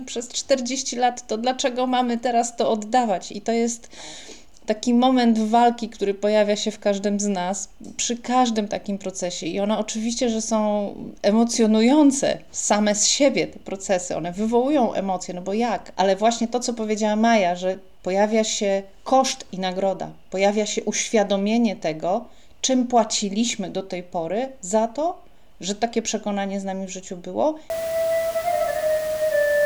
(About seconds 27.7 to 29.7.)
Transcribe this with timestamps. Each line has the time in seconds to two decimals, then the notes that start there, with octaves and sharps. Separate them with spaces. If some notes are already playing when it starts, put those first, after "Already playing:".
Already playing: E5
28.34 E5
28.44 F5
28.51 D#5
28.58 E5
28.66 D5
28.73 D#5
29.19 D#5
29.30 D5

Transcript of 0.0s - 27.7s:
przez 40 lat, to dlaczego mamy teraz to oddawać? I to jest taki moment walki, który pojawia się w każdym z nas, przy każdym takim procesie. I one oczywiście, że są emocjonujące same z siebie, te procesy. One wywołują emocje, no bo jak? Ale właśnie to, co powiedziała Maja, że pojawia się koszt i nagroda, pojawia się uświadomienie tego, czym płaciliśmy do tej pory za to, że takie przekonanie z nami w życiu było